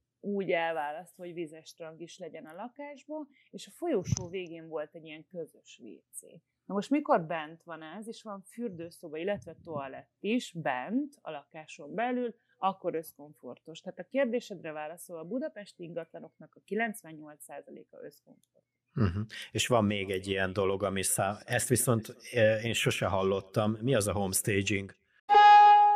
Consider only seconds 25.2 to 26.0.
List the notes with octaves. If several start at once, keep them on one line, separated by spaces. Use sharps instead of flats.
G#4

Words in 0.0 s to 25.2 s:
úgy elválasztva, hogy vizes strang is legyen a lakásban, és a folyosó végén volt egy ilyen közös WC. Na most mikor bent van ez, és van fürdőszoba, illetve toalett is bent a lakáson belül, akkor összkomfortos. Tehát a kérdésedre válaszol, a budapesti ingatlanoknak a 98%-a összkomfortos. Uh-huh. És van még egy ilyen dolog, ami szám... Ezt viszont eh, én sose hallottam. Mi az a homestaging?